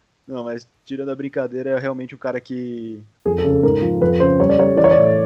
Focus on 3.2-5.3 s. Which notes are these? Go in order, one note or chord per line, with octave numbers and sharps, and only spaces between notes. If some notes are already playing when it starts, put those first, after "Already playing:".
F2 G#4
A4
C#3
A4
G#2 A#4
F3
F2 B4
C#3 C5
G3 C#5
D5
G3 C#5
E3 D5
C#5
D5
A2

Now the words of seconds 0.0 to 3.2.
Não, mas tirando a brincadeira, é realmente um cara que,